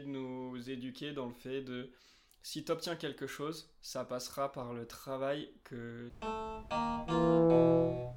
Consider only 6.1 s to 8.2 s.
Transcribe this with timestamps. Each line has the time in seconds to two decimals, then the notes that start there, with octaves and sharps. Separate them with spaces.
6.22 A3
6.71 D#3 A#3
7.08 E3 A#3 F4
7.50 B2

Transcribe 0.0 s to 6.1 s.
de nous éduquer dans le fait de si tu obtiens quelque chose, ça passera par le travail que